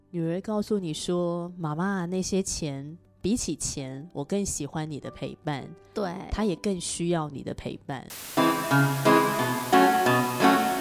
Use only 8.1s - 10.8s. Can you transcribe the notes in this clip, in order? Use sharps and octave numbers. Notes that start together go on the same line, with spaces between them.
E3 G#3 C4 E4
C#3
E3 G#3 C4 E4
B2
F#3 A3 C#4 F#4
B2
F#3 A3 C#4 F#4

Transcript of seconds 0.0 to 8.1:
女儿告诉你说：“妈妈，那些钱比起钱，我更喜欢你的陪伴。对，她也更需要你的陪伴。